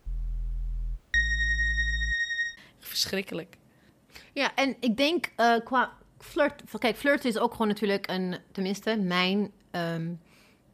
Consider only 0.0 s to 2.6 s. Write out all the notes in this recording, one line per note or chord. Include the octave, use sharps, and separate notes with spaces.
E1
A1 A#6